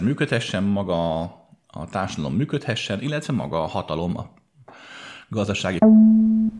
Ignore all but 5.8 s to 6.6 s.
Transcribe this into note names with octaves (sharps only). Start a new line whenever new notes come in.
A3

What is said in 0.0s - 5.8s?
működhessen, maga a társadalom működhessen, illetve maga a hatalom, a gazdasági,